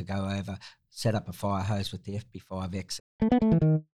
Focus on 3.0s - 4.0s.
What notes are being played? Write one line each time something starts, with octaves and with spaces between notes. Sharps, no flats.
A3
B3
A3
E3
D#3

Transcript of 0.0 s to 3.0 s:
to go over, set up a fire hose with the FB5X